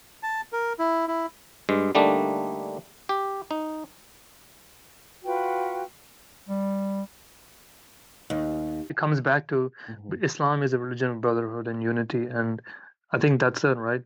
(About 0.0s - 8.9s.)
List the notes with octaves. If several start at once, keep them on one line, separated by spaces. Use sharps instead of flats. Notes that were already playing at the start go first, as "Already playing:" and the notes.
A5
A#4
E4
E4
G2 G#3
D3 G3 A3 A#3 D4 D#4
G4
D#4
F4 F#4 B4 G5
G3
D#2